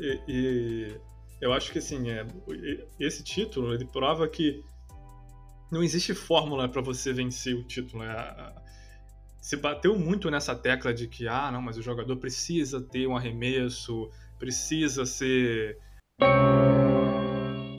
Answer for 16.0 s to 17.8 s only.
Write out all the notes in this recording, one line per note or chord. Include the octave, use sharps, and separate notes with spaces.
C#2 C3 C4 C#5 G5 C#7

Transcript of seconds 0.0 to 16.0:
E, e eu acho que assim, é, esse título ele prova que não existe fórmula para você vencer o título. Né? Se bateu muito nessa tecla de que, ah, não, mas o jogador precisa ter um arremesso, precisa ser